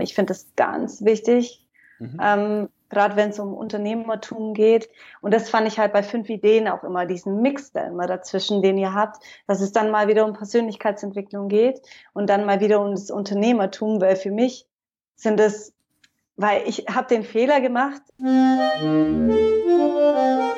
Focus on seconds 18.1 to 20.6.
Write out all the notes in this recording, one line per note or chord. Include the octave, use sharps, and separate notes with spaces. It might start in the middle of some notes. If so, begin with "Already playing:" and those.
C4
D#5
D#3
D#2
A4
F4
D4
D4
C4
A#4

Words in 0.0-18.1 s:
Ich finde das ganz wichtig, mhm. ähm, gerade wenn es um Unternehmertum geht. Und das fand ich halt bei fünf Ideen auch immer, diesen Mix da immer dazwischen, den ihr habt, dass es dann mal wieder um Persönlichkeitsentwicklung geht und dann mal wieder um das Unternehmertum, weil für mich sind es weil ich habe den Fehler gemacht,